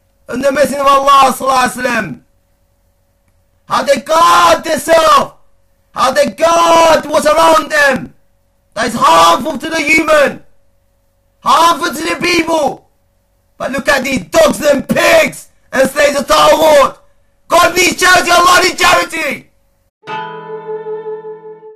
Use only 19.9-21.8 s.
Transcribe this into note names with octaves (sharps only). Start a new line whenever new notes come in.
E3 G#3 A4 A5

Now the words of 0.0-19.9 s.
and the Messenger of Allah sallallahu How they guard themselves. How they guard what's around them. That is harmful to the human. Harmful to the people. But look at these dogs and pigs and slaves of Taghut. God needs charity, Allah needs charity.